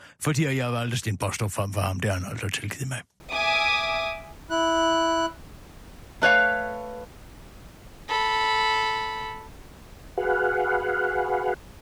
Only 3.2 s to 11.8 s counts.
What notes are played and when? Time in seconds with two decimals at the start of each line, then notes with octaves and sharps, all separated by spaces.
3.31 E5 G#5 D6 D#6
4.50 E4 F#6
6.22 A3 B4 C#5 F5
8.09 A4 B5
10.17 F#4 G#4 B4 F5 F#5